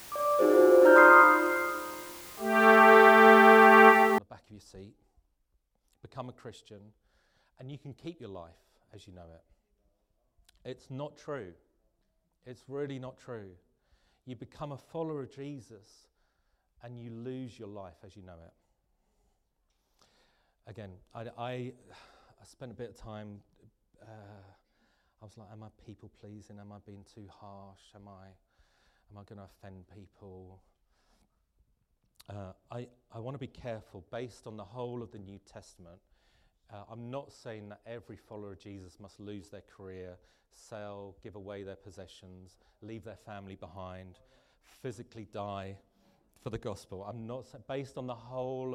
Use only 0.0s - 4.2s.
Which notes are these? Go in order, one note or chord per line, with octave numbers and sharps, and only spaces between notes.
D5 D6
D#4 F#4 G#4 C5
F4 C5
D#4 F4 D5 A#5 F6 G6
B5 C6 D#6 F6 G6 C7
A3 G4